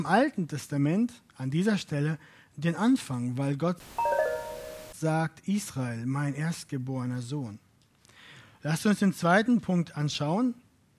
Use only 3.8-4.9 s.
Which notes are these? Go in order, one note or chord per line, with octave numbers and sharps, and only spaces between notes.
A#5
D5
C#5
D#5
B4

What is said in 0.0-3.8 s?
im Alten Testament an dieser Stelle den Anfang, weil Gott